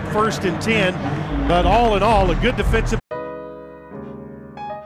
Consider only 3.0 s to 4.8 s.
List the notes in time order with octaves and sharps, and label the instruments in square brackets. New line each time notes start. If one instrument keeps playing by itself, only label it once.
[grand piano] C#2 C#3 E3 B4 D#5
D#2 C#3 G#3
G#5
D#5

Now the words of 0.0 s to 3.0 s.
first and 10. But all in all, a good defensive